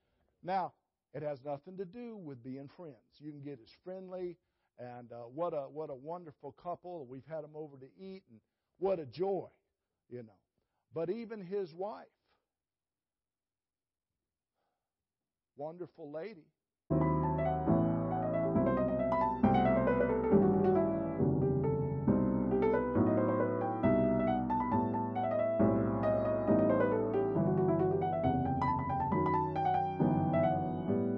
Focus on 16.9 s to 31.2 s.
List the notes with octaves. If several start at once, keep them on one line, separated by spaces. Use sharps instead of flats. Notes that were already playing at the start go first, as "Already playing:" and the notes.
Already playing: D#2 D#3 F#3 C4 E4
B5
A5
E5
F#5
A1 A2 E3 B3 E4
F#5
D#5
E5
G4
C2 B2 F#3 C4 E4
C5
D#5
D#5
E5
B5
A5
C2 B2 A3 C4 G5
F#5
E5
C5
B4
B4
A4
A4
A1 G2 D#3 G3 G4
F#4
F#4
G4
F#4
E4
F#1 E2 C3 D#3 G3 F#4
G4
A4
C2 B2 G3 C4 D#4
G4
A4
B4
A2 F#3 B3 D#4
D#5
C5
C5
B4
G5
C2 B2 G3 D#4 E5
E5
F#5
A5
B5
A2 G3 B3 A5
A5
F#5
E5
D#5
E5
B1 A2 G3 C4 E4
D#5
D#5
A1 A2 G3 B3 D#4 D#5
D#5
C5
B4
A4
G4
G1 G2 E3 E4
F#4
F#4
E4
F#4
G4
F#5
E5
F#1 E2 C3 F#5
G5
B5
A5
B5
G5
A5
F#2 D#3 F#3 B5
B5
A5
G5
F#5
G5
G1 F#2 E3 B3 D#4
E5
F#5
A2 G3 B3